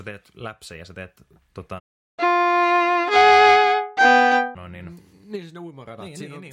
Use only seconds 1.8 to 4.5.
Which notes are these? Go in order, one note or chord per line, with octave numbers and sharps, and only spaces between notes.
F4
G#4 F#5
B3 G5